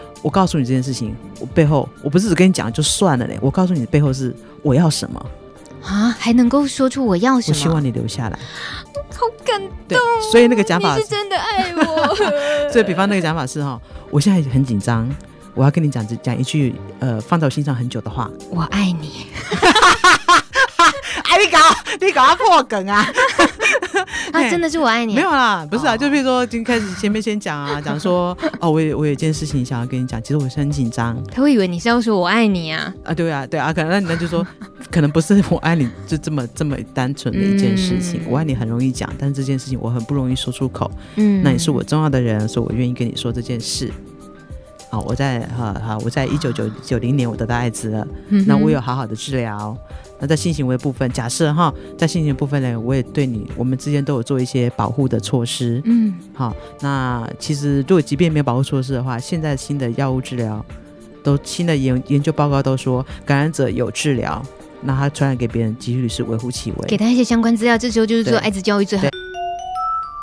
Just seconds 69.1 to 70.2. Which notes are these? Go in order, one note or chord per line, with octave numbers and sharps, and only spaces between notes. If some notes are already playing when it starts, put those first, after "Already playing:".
F#4
F5
F#5
E6
D6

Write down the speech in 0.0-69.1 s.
我告诉你这件事情，我背后我不是只跟你讲就算了嘞，我告诉你的背后是我要什么啊，还能够说出我要什么？我希望你留下来。好感动，所以那个讲法你是真的爱我。所以比方那个讲法是哈，我现在很紧张，我要跟你讲讲一句呃放在我心上很久的话，我爱你。哎，你搞你搞他破梗啊！啊，真的是我爱你。没有啦，不是啊，就比如说，今天开始前面先讲啊，讲说 哦，我有我有一件事情想要跟你讲，其实我是很紧张。他会以为你是要说我爱你啊？啊，对啊，对啊，可能那那就说，可能不是我爱你，就这么这么单纯的一件事情。我爱你很容易讲，但是这件事情我很不容易说出口。嗯，那你是我重要的人，所以我愿意跟你说这件事。好，我在哈哈，我在一九九九零年我得到艾滋了，那我有好好的治疗。那在性行为部分，假设哈，在性行为部分呢，我也对你，我们之间都有做一些保护的措施。嗯，好，那其实如果即便没有保护措施的话，现在新的药物治疗，都新的研研究报告都说，感染者有治疗，那他传染给别人几率是微乎其微。给他一些相关资料，这时候就是做艾滋教育最好。